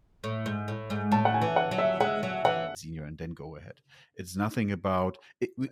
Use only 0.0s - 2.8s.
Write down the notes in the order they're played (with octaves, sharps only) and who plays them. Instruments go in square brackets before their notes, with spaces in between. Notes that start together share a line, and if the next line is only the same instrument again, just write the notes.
[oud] A2
G#2
A2
G#2
[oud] A2 [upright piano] A5
[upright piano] F#5
G#5
[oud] E3
[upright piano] F#5
[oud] F#3
[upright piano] E5
[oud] G#3 [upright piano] F#5
[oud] F#3
[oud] E3 [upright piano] F#5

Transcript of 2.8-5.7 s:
senior, and then go ahead. It's nothing about. It, we,